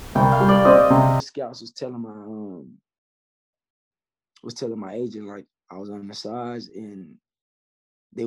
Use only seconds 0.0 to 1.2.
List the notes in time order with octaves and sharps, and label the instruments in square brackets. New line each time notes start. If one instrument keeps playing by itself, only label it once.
[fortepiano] C2 [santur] G5
[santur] F5
[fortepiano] G3
[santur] D5
[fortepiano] C4 [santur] D#5
[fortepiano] C3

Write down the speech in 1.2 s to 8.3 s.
scouts was telling my um was telling my agent like I was on the sides and they